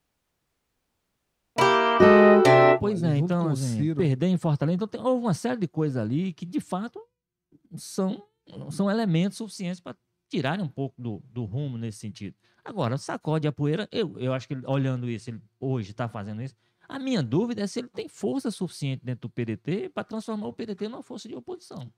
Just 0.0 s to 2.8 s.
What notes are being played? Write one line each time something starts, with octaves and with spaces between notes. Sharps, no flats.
A#3 E4 G4
G#3 F#4 A4 D#5
C3 D4 E5 G5